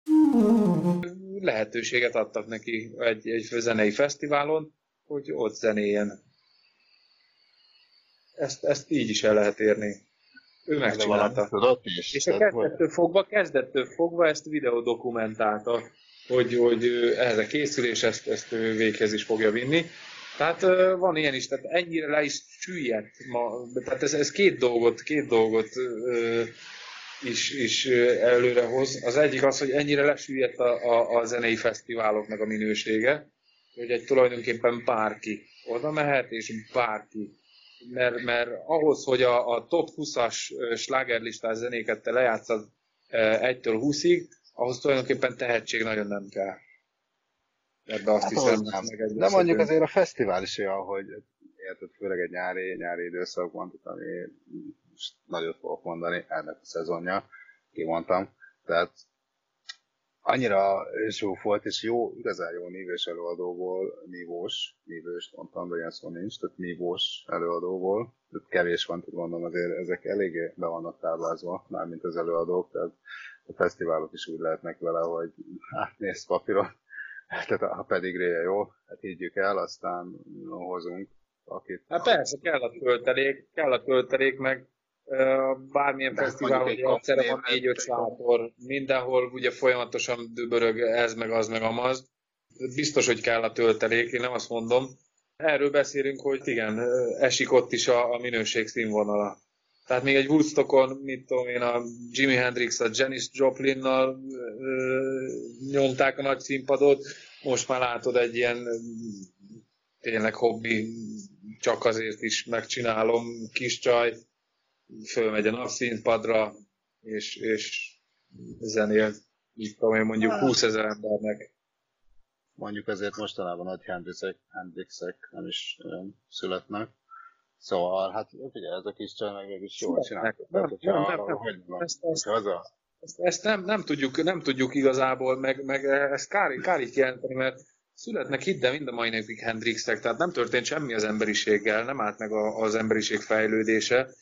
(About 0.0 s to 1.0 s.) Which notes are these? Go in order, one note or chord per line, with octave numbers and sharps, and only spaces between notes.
D#4
C#4
A#3
G#3
A#3
G#3
F3
D#3
F3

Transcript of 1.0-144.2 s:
lehetőséget adtak neki egy, egy zenei fesztiválon, hogy ott zenéljen. Ezt, ezt így is el lehet érni. Ő megcsinálta. is. És a kezdettől fogva, kezdettől fogva ezt videó dokumentálta, hogy, hogy erre készül, és ezt, ezt ő véghez is fogja vinni. Tehát van ilyen is, tehát ennyire le is süllyedt ma, tehát ez, ez két dolgot, két dolgot is, is előre hoz. Az egyik az, hogy ennyire lesüllyedt a, a, a zenei fesztiváloknak a minősége, hogy egy tulajdonképpen bárki oda mehet, és bárki. Mert, mert ahhoz, hogy a, a top 20-as slágerlistás zenéket te lejátszad egytől 20-ig, ahhoz tulajdonképpen tehetség nagyon nem kell. Ebbe azt hát hiszem, nem. Meg De mondjuk azért a fesztivál is olyan, hogy érted, főleg egy nyári, nyári időszakban, ami nagyot fogok mondani, ennek a szezonja, kimondtam. Tehát annyira zsúfolt, és jó, igazán jó nívós előadóból, nívós, nívós mondtam, de ilyen szó nincs, tehát nívós előadóból, tehát kevés van, tehát mondom, azért ezek eléggé be vannak táblázva, mármint az előadók, tehát a fesztiválok is úgy lehetnek vele, hogy hát nézd papíron, tehát ha pedig réje jó, hát higgyük el, aztán hozunk akit. Hát persze, kell a töltelék, kell a töltelék, meg bármilyen fesztivál, hogy egyszerre van négy-öt sátor, mindenhol ugye folyamatosan dübörög ez, meg az, meg amaz. Biztos, hogy kell a töltelék, én nem azt mondom. Erről beszélünk, hogy igen, esik ott is a, a minőség színvonala. Tehát még egy Woodstockon, mit tudom én, a Jimi Hendrix, a Janis Joplinnal nyomták a nagy színpadot, most már látod egy ilyen tényleg hobbi, csak azért is megcsinálom, kis csaj, fölmegy a napszínpadra, és, és zenél, így tudom én mondjuk 20 ezer embernek. Mondjuk ezért mostanában nagy Hendrixek, Hendrixek nem is születnek. Szóval, hát figyelj, ez a kis csaj meg mégis jól csinálta. Nem, nem, nem, nem, ezt, ezt, ezt, ezt nem, nem, tudjuk, nem tudjuk igazából, meg, meg ezt kár, kár így jelenteni, mert születnek hidd, de mind a mai napig Hendrixek, tehát nem történt semmi az emberiséggel, nem állt meg a, az emberiség fejlődése.